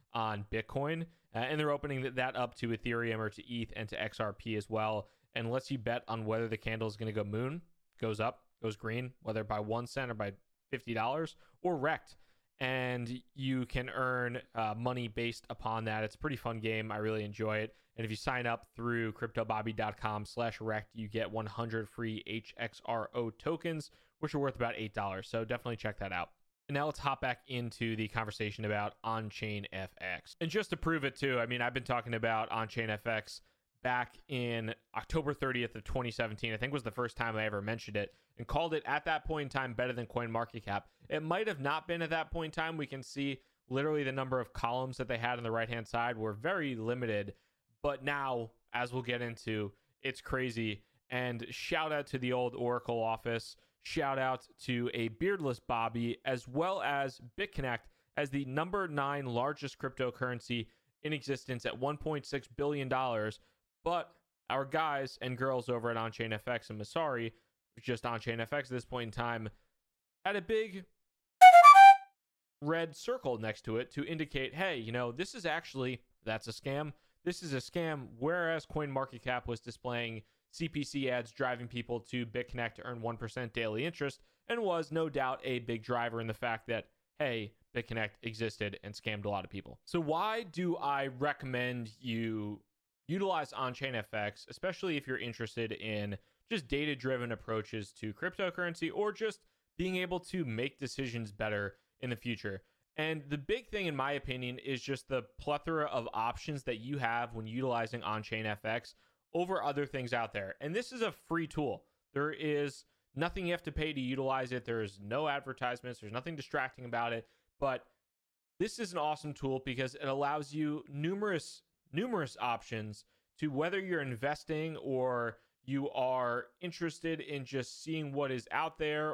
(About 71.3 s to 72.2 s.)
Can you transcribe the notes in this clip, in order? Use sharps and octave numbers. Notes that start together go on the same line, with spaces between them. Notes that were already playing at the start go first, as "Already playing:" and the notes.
F#5
F5
D6
G5